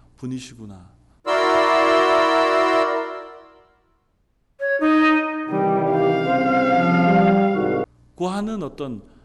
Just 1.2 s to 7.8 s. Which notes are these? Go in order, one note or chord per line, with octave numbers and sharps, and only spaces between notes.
E4 F#4 A#4 D5 C6 E6
C#5
D#4
C3 D#3 E3 G3 G4
F5
C2 C#3 C4 C5
F3
G3
C2 G#2 D#3 F#4